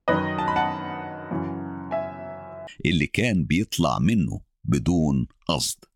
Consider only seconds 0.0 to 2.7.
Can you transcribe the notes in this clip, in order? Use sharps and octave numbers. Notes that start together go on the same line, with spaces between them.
F#2 D#3 F#3 B4 D#5
A5
B5
F#5 A5
F#2 C#3 E3
E5 G#5